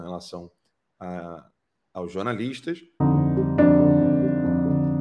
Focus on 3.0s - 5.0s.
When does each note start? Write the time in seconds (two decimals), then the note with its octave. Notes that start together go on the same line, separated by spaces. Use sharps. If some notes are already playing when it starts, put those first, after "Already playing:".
Already playing: F2 D3 D#4
3.15 F2
3.37 G3
3.58 F2 D4
3.80 D3
4.01 F2
4.22 G3
4.44 F2
4.65 D3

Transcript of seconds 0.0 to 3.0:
relação a, aos jornalistas,